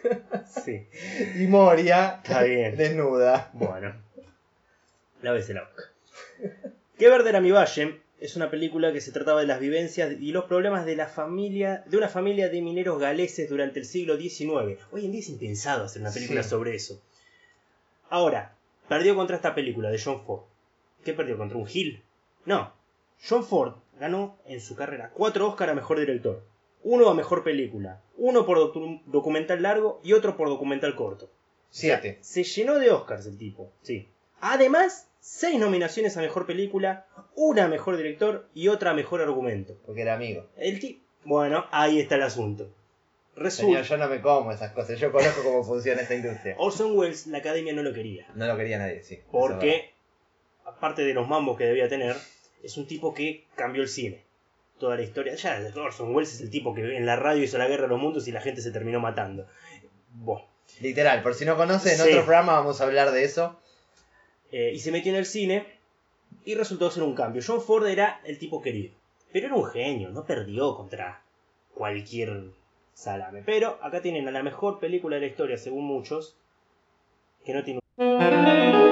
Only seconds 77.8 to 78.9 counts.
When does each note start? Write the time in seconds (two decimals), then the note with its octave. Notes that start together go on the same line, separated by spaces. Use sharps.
78.00 B3
78.19 F3
78.31 D4
78.45 D#4
78.60 B3
78.73 G#4